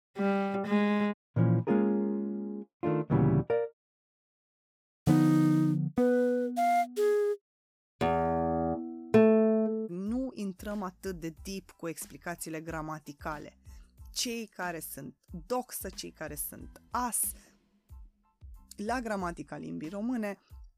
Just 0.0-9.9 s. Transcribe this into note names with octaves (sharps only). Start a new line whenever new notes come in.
G3
G#3
A#2 E3 F3 C#4
G#3 A#3 C#4 F4 G#4 A#4
D#3 A3 D4 F4
D2 A#2 C#3 E3 G3 B3
A#4 D5 F5
D3 F3 B3 D#4
B3 B4
F5
G#4
E2
A3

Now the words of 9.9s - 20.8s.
nu intrăm atât de deep cu explicațiile gramaticale. Cei care sunt doxă, cei care sunt as, la gramatica limbii române,